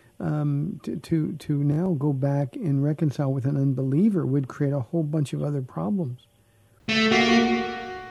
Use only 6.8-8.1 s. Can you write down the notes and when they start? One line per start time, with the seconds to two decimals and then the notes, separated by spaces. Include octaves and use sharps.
6.89 A3
7.11 A#3 F#4
7.28 F#4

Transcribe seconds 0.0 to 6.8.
um, to, to to now go back and reconcile with an unbeliever would create a whole bunch of other problems.